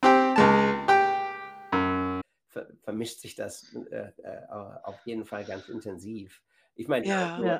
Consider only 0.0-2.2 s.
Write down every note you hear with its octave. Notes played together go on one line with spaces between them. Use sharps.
C4 G4 G5
C#2 G#3 A5
G4 G5
F#2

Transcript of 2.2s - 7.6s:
ver, vermischt sich das äh, auf jeden Fall ganz intensiv. Ich meine, ja, ja.